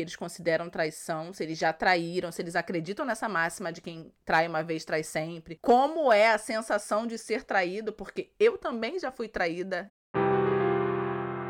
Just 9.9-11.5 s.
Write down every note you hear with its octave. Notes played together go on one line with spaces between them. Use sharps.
F2 C3 E3 G3 G4
F#4
G#4
G4
F4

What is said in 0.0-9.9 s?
eles consideram traição, se eles já traíram, se eles acreditam nessa máxima de quem trai uma vez trai sempre. Como é a sensação de ser traído, porque eu também já fui traída